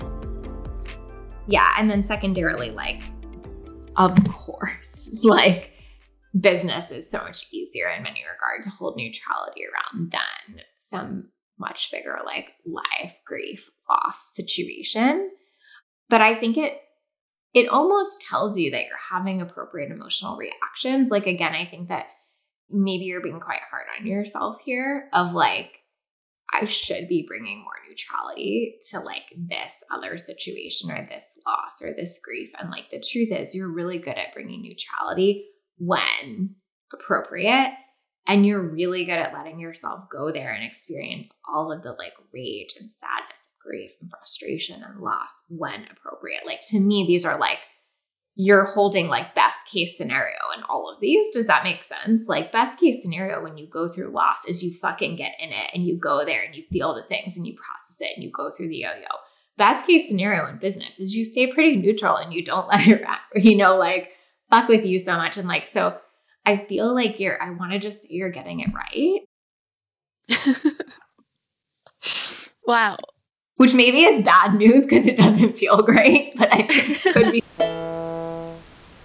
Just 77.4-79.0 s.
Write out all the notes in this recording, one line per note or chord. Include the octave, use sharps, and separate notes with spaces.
E3 A4 A#4 E5